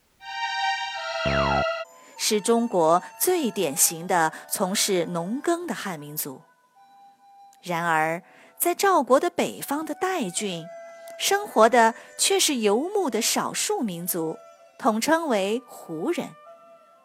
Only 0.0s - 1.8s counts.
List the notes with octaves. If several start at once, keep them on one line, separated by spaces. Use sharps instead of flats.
G5 A#5
E5 F6
C#2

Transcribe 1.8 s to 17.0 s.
是中国最典型的从事农耕的汉民族。然而，在赵国的北方的代郡，生活的却是游牧的少数民族，统称为胡人。